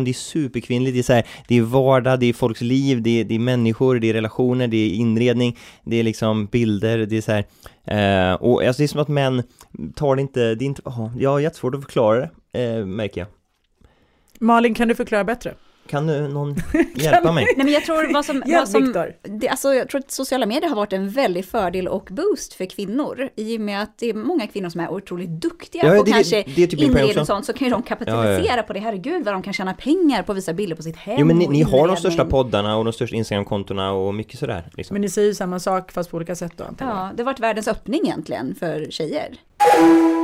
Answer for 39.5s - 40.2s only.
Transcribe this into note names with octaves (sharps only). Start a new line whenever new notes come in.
G#5
B4
G#5
E4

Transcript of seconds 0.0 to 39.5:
det är superkvinnligt, det är så här, det är vardag, det är folks liv, det är, det är människor, det är relationer, det är inredning, det är liksom bilder, det är så här, eh, och alltså det är som att män tar det inte, det är inte, oh, jag har jättesvårt att förklara det, eh, märker jag. Malin, kan du förklara bättre? Kan du, någon hjälpa mig? Nej men jag tror vad som, Hjälp vad som det, alltså, jag tror att sociala medier har varit en väldig fördel och boost för kvinnor. I och med att det är många kvinnor som är otroligt duktiga Ja, ja, på det- kanske det är typ också. och sånt, så kan ju de kapitalisera på det. Herregud vad de kan tjäna pengar på att visa bilder på sitt hem Jo men ni, och ni har de största poddarna och de största Instagram-kontona och mycket sådär liksom. Men ni säger ju samma sak fast på olika sätt då antar jag. Ja, det har varit världens öppning egentligen för tjejer.